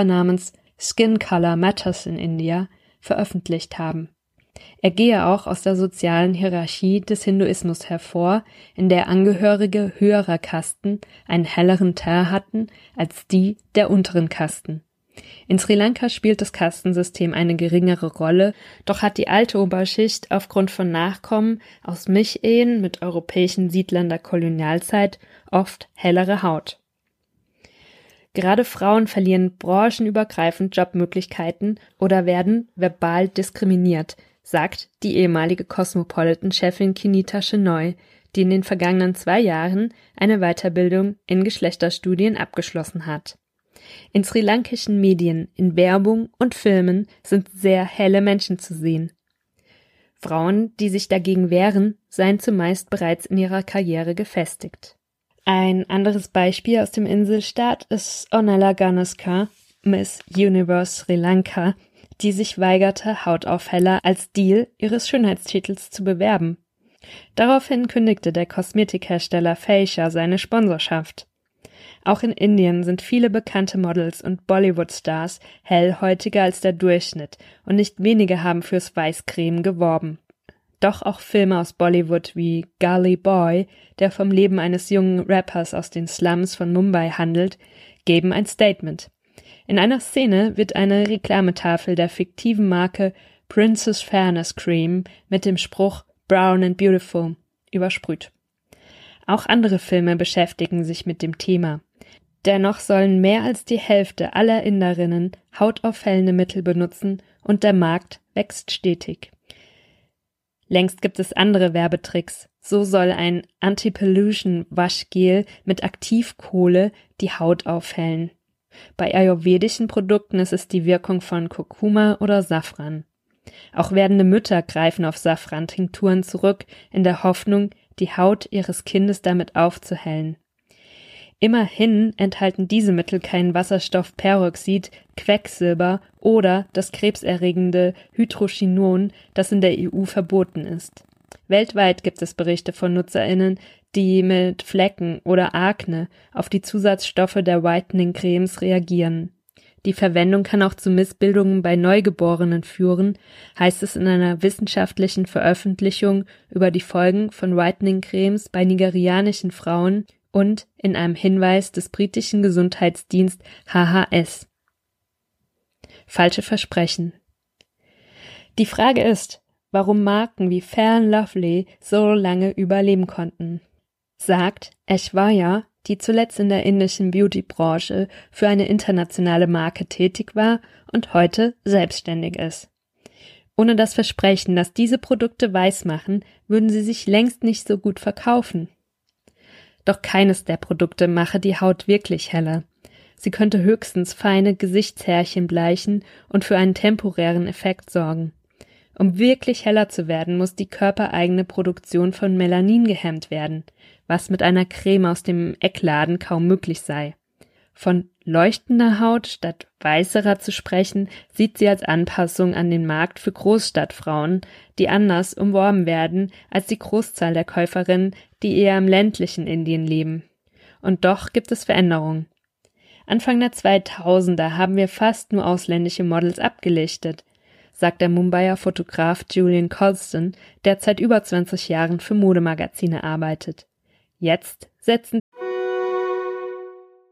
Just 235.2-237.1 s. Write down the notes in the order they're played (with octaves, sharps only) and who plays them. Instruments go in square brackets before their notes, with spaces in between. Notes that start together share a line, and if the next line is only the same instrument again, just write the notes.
[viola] F#4 B4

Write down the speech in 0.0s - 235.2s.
namens Skin Color Matters in India veröffentlicht haben. Er gehe auch aus der sozialen Hierarchie des Hinduismus hervor, in der Angehörige höherer Kasten einen helleren Teint hatten als die der unteren Kasten. In Sri Lanka spielt das Kastensystem eine geringere Rolle, doch hat die alte Oberschicht aufgrund von Nachkommen aus Mischehen mit europäischen Siedlern der Kolonialzeit oft hellere Haut. Gerade Frauen verlieren branchenübergreifend Jobmöglichkeiten oder werden verbal diskriminiert, sagt die ehemalige Cosmopolitan-Chefin Kinita Shenoy, die in den vergangenen zwei Jahren eine Weiterbildung in Geschlechterstudien abgeschlossen hat. In sri-lankischen Medien, in Werbung und Filmen sind sehr helle Menschen zu sehen. Frauen, die sich dagegen wehren, seien zumeist bereits in ihrer Karriere gefestigt. Ein anderes Beispiel aus dem Inselstaat ist Onella Ganeska, Miss Universe Sri Lanka, die sich weigerte, Hautaufheller als Deal ihres Schönheitstitels zu bewerben. Daraufhin kündigte der Kosmetikhersteller Facia seine Sponsorschaft. Auch in Indien sind viele bekannte Models und Bollywood-Stars hellhäutiger als der Durchschnitt und nicht wenige haben fürs Weißcreme geworben. Doch auch Filme aus Bollywood wie Gully Boy, der vom Leben eines jungen Rappers aus den Slums von Mumbai handelt, geben ein Statement. In einer Szene wird eine Reklametafel der fiktiven Marke Princess Fairness Cream mit dem Spruch Brown and Beautiful übersprüht. Auch andere Filme beschäftigen sich mit dem Thema. Dennoch sollen mehr als die Hälfte aller Inderinnen hautaufhellende Mittel benutzen und der Markt wächst stetig. Längst gibt es andere Werbetricks. So soll ein Anti-Pollution-Waschgel mit Aktivkohle die Haut aufhellen. Bei ayurvedischen Produkten ist es die Wirkung von Kurkuma oder Safran. Auch werdende Mütter greifen auf Safran-Tinkturen zurück, in der Hoffnung, die Haut ihres Kindes damit aufzuhellen. Immerhin enthalten diese Mittel kein Wasserstoffperoxid, Quecksilber oder das krebserregende Hydrochinon, das in der EU verboten ist. Weltweit gibt es Berichte von Nutzerinnen, die mit Flecken oder Akne auf die Zusatzstoffe der Whitening Cremes reagieren. Die Verwendung kann auch zu Missbildungen bei Neugeborenen führen, heißt es in einer wissenschaftlichen Veröffentlichung über die Folgen von Whitening Cremes bei nigerianischen Frauen und in einem Hinweis des britischen Gesundheitsdienst HHS. Falsche Versprechen. Die Frage ist, warum Marken wie Fair Lovely so lange überleben konnten. Sagt Aishwarya, die zuletzt in der indischen Beauty-Branche für eine internationale Marke tätig war und heute selbstständig ist. Ohne das Versprechen, dass diese Produkte weiß machen, würden sie sich längst nicht so gut verkaufen. Doch keines der Produkte mache die Haut wirklich heller. Sie könnte höchstens feine Gesichtshärchen bleichen und für einen temporären Effekt sorgen. Um wirklich heller zu werden, muss die körpereigene Produktion von Melanin gehemmt werden, was mit einer Creme aus dem Eckladen kaum möglich sei. Von leuchtender Haut statt weißerer zu sprechen, sieht sie als Anpassung an den Markt für Großstadtfrauen, die anders umworben werden als die Großzahl der Käuferinnen, die eher im ländlichen Indien leben. Und doch gibt es Veränderungen. Anfang der 2000er haben wir fast nur ausländische Models abgelichtet. Sagt der Mumbaier Fotograf Julian Colston, der seit über 20 Jahren für Modemagazine arbeitet. Jetzt setzen